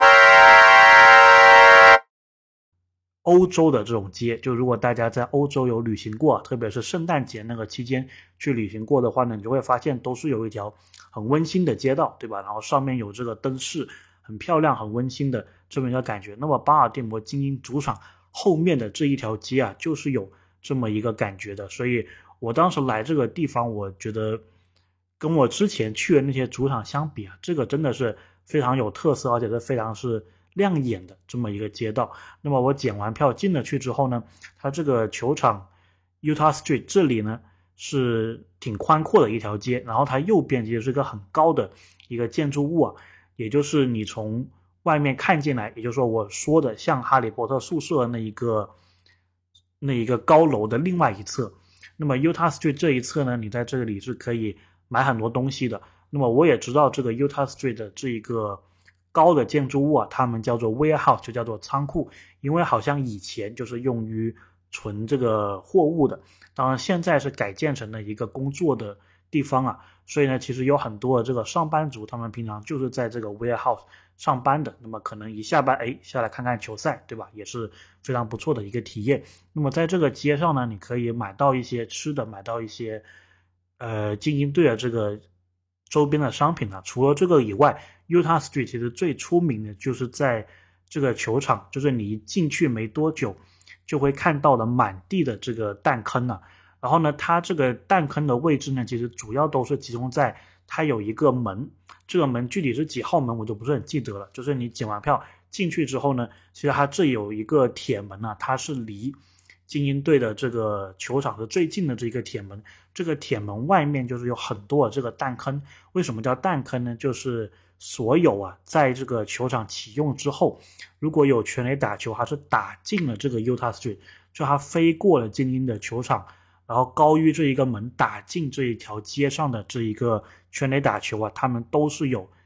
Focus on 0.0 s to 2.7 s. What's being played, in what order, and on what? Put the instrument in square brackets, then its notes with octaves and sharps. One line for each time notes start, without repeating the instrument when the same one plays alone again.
[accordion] A#4 C#5 E5 G5 A#5 C6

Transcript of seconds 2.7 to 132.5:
欧洲的这种街。就如果大家在欧洲有旅行过，特别是圣诞节那个期间去旅行过的话呢，你就会发现都是有一条很温馨的街道，对吧？然后上面有这个灯饰，很漂亮、很温馨的这么一个感觉。那么巴尔的摩精英主场后面的这一条街啊，就是有这么一个感觉的，所以。我当时来这个地方，我觉得跟我之前去的那些主场相比啊，这个真的是非常有特色，而且是非常是亮眼的这么一个街道。那么我检完票进了去之后呢，它这个球场 Utah Street 这里呢 是挺宽阔的一条街，然后它右边其实是个很高的一个建筑物啊，也就是你从外面看进来，也就是说我说的像哈利波特宿舍那一个那一个高楼的另外一侧。那么 Utah Street 这一侧呢，你在这里是可以买很多东西的。那么我也知道这个 Utah Street 的这一个 高的建筑物啊，他们叫做 warehouse，就叫做仓库，因为好像以前就是用于存这个货物的，当然现在是改建成了一个工作的。地方啊，所以呢，其实有很多的这个上班族，他们平常就是在这个 warehouse 上班的。那么可能一下班，哎，下来看看球赛，对吧？也是非常不错的一个体验。那么在这个街上呢，你可以买到一些吃的，买到一些呃精英队的这个周边的商品啊。除了这个以外，Utah Street 其实最出名的就是在 这个球场，就是你一进去没多久，就会看到了满地的这个弹坑啊。然后呢，它这个弹坑的位置呢，其实主要都是集中在它有一个门，这个门具体是几号门我就不是很记得了。就是你检完票进去之后呢，其实它这有一个铁门呢，它是离精英队的这个球场是最近的这一个铁门。这个铁门外面就是有很多这个弹坑。为什么叫弹坑呢？就是所有啊，在这个球场启用之后，如果有全垒打球还是打进了这个 Utah Street，就它飞过了精英的球场。然后高于这一个门打进这一条街上的这一个全垒打球啊，他们都是有